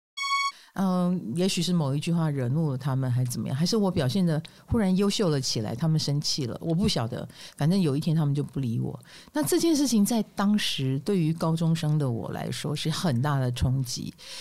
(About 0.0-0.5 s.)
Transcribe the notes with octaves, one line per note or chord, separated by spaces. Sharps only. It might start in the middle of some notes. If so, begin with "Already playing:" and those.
C#6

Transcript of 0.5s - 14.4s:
嗯，也许是某一句话惹怒了他们，还是怎么样？还是我表现的忽然优秀了起来，他们生气了？我不晓得。反正有一天他们就不理我。那这件事情在当时对于高中生的我来说是很大的冲击。